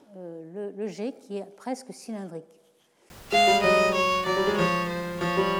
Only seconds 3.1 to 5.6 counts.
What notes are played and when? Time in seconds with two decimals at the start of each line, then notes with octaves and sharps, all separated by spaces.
3.32 G#3 F5
3.47 G3
3.63 F#3 D#5
3.95 C#5
4.26 F#3 D5
4.37 G3
4.47 G#3
4.58 F3 C#5
4.89 C5
5.21 F3 C#5
5.37 G3